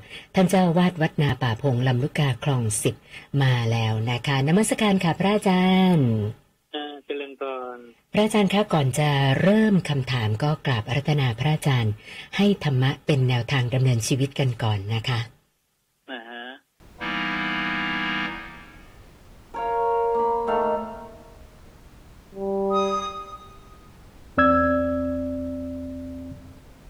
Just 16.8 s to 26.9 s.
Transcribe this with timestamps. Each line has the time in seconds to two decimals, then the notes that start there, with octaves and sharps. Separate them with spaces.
17.00 E3 G3 A#3 B3 D#4 E4
19.54 A#4 C#5 F5
20.15 A#3 B5
20.47 D#3 A3 F5
22.35 G3
22.71 D#6
24.37 E2 C4 D5 E6 G#6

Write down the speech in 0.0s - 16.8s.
ท่านเจ้าวาดวัดนาป่าพงลำลูกกาคลองสิบมาแล้วนะคะนมัสการค่ะพระอาจารย์เจริญพรพระอาจารย์คะก่อนจะเริ่มคำถามก็กราบอารัตนาพระอาจารย์ให้ธรรมะเป็นแนวทางดำเนินชีวิตกันก่อนนะคะนะฮะวันนี้ก็